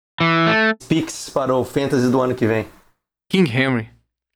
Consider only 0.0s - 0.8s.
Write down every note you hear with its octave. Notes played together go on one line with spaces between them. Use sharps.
E3
A3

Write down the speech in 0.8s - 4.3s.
picks para o Fantasy do ano que vem. King Henry.